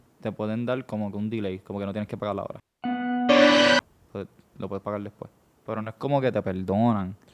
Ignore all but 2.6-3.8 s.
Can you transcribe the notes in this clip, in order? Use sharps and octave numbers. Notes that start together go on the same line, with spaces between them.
B3 F#5
D3 E3 D4 C#5 D5 B5 F#6 G6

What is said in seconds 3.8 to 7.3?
Pues, Lo puedes pagar después. Pero no es como que te perdonan.